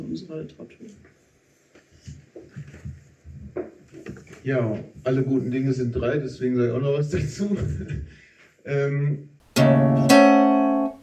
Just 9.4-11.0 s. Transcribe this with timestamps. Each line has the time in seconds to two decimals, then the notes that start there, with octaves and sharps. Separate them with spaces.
9.56 D#2 A2 C#3
10.09 A3 C#4 C5 F#5